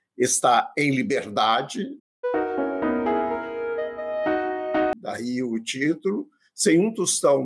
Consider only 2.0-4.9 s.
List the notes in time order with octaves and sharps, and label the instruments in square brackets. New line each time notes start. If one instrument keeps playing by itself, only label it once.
[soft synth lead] B4
[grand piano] D#4 F#4 [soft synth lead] A#4
[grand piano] C#4 E4
B3 D#4
E4 G#4
[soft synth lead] A#4
D#5
D#5
[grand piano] D#4 F#4
D#4 F#4